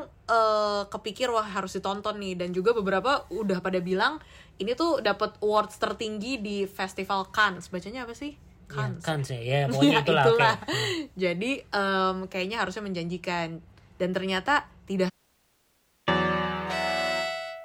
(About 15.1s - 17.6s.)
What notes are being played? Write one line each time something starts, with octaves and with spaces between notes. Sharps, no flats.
E2 F#3 D5
E5 F#5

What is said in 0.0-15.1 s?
eh, kepikir wah harus ditonton nih dan juga beberapa udah pada bilang ini tuh dapat awards tertinggi di Festival Cannes. Bacanya apa sih? Ya, Cannes. kan sih ya pokoknya Ya, itulah, itulah. oke. Hmm. Jadi em, kayaknya harusnya menjanjikan dan ternyata tidak